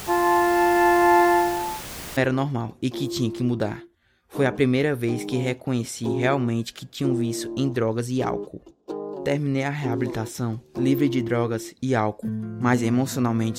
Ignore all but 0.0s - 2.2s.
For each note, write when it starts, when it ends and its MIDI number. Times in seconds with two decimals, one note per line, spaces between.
0.08 1.77 65
0.08 1.77 81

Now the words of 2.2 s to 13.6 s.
era normal e que tinha que mudar. Foi a primeira vez que reconheci realmente que tinha um vício em drogas e álcool. Terminei a reabilitação livre de drogas e álcool, mas emocionalmente